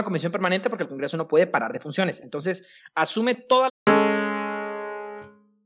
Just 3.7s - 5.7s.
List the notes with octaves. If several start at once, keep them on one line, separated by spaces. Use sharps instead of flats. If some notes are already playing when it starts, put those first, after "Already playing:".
G#3 C#4 A4